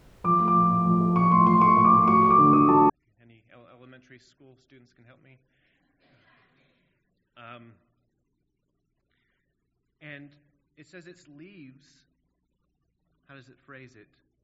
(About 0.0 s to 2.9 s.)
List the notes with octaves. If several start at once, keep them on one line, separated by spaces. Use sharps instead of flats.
F3 D6
A3
D6
A2
A2
F3
A3
A2 C#6
A2 C6
F3 C6
A3 C#6
A2
D6
A2
F#3 C#6
A3
D6
D3
D3 D#6
F#3 A5